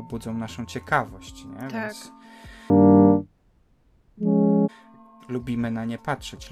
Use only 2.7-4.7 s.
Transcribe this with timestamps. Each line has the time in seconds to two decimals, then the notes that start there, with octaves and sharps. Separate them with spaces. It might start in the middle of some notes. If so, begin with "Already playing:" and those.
Already playing: G2 D#3 G3 A#3 D4
4.20 F3 G#3 C#4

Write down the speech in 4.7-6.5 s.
lubimy na nie patrzeć,